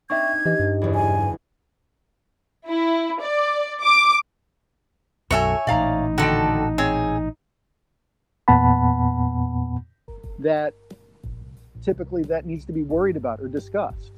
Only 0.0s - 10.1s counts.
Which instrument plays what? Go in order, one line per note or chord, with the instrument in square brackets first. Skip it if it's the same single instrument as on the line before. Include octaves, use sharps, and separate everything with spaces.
[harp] C4 D4 D#4 [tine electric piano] E5 G5 C#6 [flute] G#6
[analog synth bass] E3 [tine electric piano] G4 D#5
[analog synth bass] G2
[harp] F#1 E2
[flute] G#5
[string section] E4
D5
D6
[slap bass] B1 F#2 [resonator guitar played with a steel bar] F#4 A4 [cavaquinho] C#5 E5 G#5
[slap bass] A1 A#2 [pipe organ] D#4 [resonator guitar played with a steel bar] D5 F5 A#5
[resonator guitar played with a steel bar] D3 D#3 G5 [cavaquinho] F#4 A4
[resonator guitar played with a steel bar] C4 C#5 [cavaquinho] G#4
[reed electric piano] E2 A#2 B3 F#5 A5 B5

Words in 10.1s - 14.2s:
that typically that needs to be worried about or discussed.